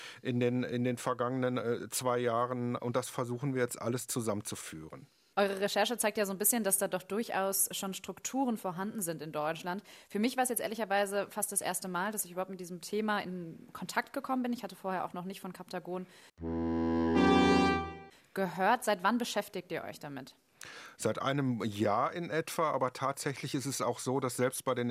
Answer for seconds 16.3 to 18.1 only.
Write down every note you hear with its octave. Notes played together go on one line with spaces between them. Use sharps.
E2
F#2 G4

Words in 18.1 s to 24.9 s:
gehört. Seit wann beschäftigt ihr euch damit? Seit einem Jahr in etwa, aber tatsächlich ist es auch so, dass selbst bei den